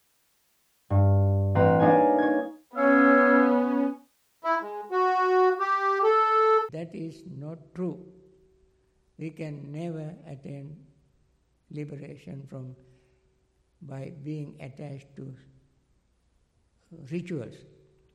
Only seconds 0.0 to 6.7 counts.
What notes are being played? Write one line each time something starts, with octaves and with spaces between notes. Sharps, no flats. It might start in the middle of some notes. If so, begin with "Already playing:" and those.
G2
A1 C4 B4 A#5
A#3 D4 D#4 C#5 G#5
C#5 G#6
B3 C#4 C#5 F5 E6
E4
G#3
F#4
G4
A4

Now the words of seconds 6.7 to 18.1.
That is not true. We can never attain liberation from by being attached to rituals.